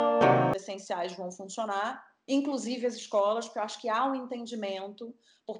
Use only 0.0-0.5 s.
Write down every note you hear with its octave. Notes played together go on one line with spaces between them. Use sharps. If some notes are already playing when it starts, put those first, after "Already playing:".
Already playing: A#3 D4
C3 D#3 F#3 C4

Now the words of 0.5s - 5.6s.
essenciais vão funcionar, inclusive as escolas, porque eu acho que há um entendimento por